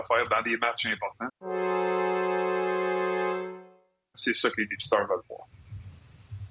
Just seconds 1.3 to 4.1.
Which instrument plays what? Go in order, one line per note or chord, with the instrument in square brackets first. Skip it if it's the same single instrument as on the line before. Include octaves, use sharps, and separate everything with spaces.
[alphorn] F#3 [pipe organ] G#4 A4 C5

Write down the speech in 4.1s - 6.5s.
C'est ça que les Stars veulent voir.